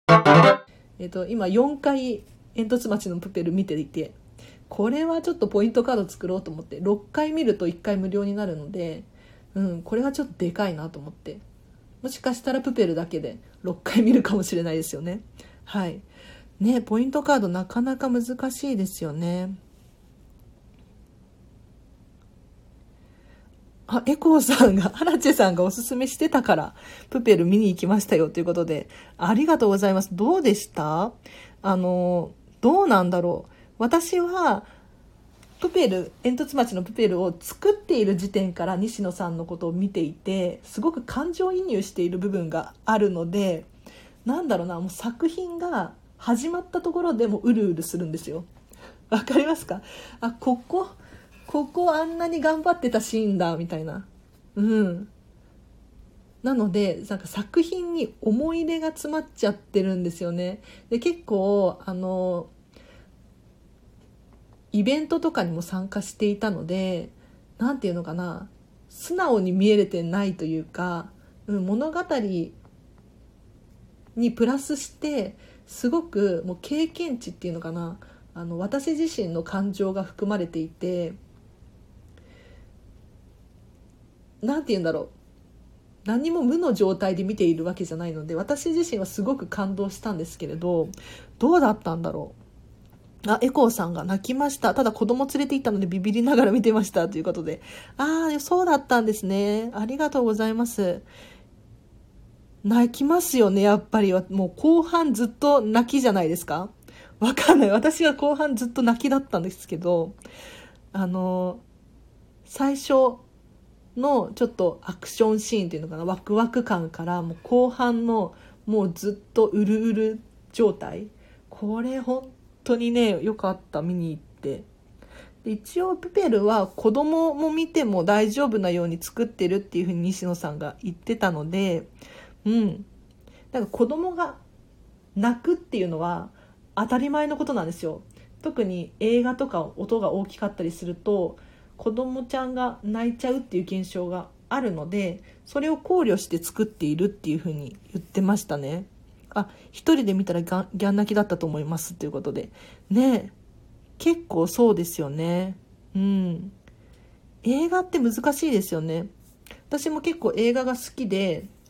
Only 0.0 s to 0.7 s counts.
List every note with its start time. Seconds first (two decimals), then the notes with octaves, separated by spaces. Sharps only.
0.09 E3 A3
0.25 D3 G3
0.34 E3 A3
0.43 G3 C4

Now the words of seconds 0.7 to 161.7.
えっ、と今4回 煙突町のプペル見ていて これはちょっとポイントカード作ろうと思って6回見ると1回無料になるので、うん、これはちょっとでかいなと思って。もしかしたらプペルだけで6回見るかもしれないですよね。はい。ねポイントカードなかなか難しいですよねあ、エコーさんが、 アラチェさんがおすすめしてたから、プペル見に行きましたよということで、ありがとうございます。どうでした？あの、どうなんだろう？私は、プペル、煙突町のプペルを作っている時点から西野さんのことを見ていて、すごく感情移入している部分があるので、なんだろうな、もう作品が始まったところでもうるうるするんですよ。わかりますか？あ、ここ、ここあんなに頑張ってたシーンだ、みたいな。うん。なので、なんか作品に思い入れが詰まっちゃってるんですよね。で、結構、あの、イベントとかにも参加していたので何て言うのかな素直に見えれてないというか、うん、物語にプラスしてすごくもう経験値っていうのかな。あの私自身の感情が含まれていて何て言うんだろう。何も無の状態で見ているわけじゃないので私自身はすごく感動したんですけれどどうだったんだろう。あエコーさんが泣きました。ただ子供連れて行ったのでビビりながら見てました。ということで。ああそうだったんですね。ありがとうございます。泣きますよねやっぱり。もう後半ずっと泣きじゃないですか？わかんない。私は後半ずっと泣きだったんですけどあの最初のちょっとアクションシーンっていうのかな？ワクワク感からもう後半のもうずっとうるうる状態。これ本当にね良かった見に行って。一応プペルは子供も見ても大丈夫なように作ってるっていうふうに西野さんが言ってたのでうん。だか子供が泣くっていうのは当たり前のことなんですよ。特に映画とか音が大きかったりすると子供ちゃんが泣いちゃうっていう現象があるのでそれを考慮して作っているっていうふうに言ってましたね。あ一人で見たらギャン泣きだったと思いますっていうことで。ね結構そうですよね。うん。映画って難しいですよね。私も結構映画が好きで